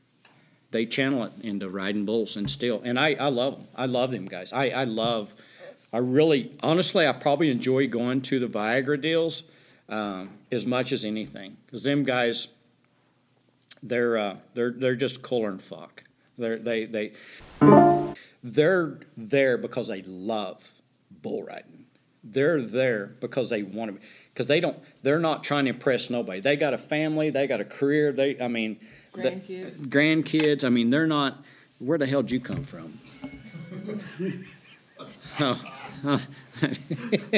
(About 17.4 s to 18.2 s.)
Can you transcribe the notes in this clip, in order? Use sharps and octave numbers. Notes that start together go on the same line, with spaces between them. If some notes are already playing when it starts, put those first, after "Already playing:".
D3
G#3
D4
F4